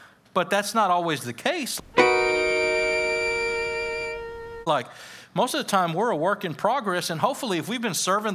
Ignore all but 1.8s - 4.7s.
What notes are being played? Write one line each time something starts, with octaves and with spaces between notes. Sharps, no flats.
F#4 A#4 B4 D#5 A#5 D7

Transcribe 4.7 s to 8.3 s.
Like, most of the time, we're a work in progress, and hopefully, if we've been serving